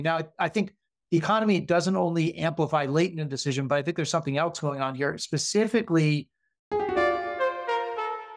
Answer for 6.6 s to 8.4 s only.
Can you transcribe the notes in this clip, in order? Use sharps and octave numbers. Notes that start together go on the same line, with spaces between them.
G#4
G4
F#4
F4 D5
C5
A#4
A4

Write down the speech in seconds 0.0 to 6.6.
Now I think economy doesn't only amplify latent indecision, but I think there's something else going on here, specifically